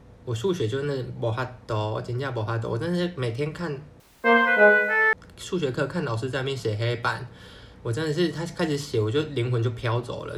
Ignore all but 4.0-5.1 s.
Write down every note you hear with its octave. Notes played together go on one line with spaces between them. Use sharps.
A#3 C5
C5
B4
G#3 B4
A4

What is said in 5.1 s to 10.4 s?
数学课，看老师在那边写黑板。我真的是，他开始写，我就灵魂就飘走了。